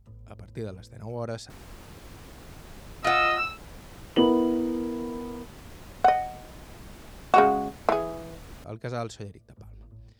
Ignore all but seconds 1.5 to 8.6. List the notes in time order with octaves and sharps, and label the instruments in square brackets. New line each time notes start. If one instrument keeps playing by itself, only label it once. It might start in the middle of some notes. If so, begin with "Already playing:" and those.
[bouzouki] F4 F#5 [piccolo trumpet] D#5 [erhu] E6
[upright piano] B3 E4 A#4 F#7
[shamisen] D#5 F#5
C#3 G#3 F#4
E3 G#4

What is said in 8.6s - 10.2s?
al Casal Solleric de Palma.